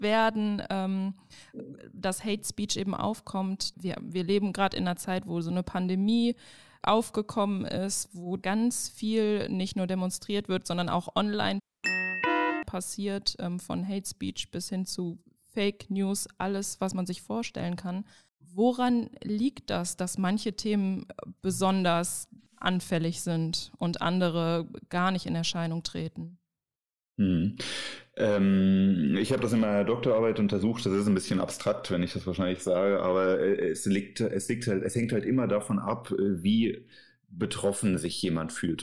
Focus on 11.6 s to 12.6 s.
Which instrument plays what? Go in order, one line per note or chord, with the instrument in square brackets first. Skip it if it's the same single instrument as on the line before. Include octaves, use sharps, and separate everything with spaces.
[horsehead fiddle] F#3 [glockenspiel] A#6 E7
[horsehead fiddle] D#4 F4 [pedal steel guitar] B4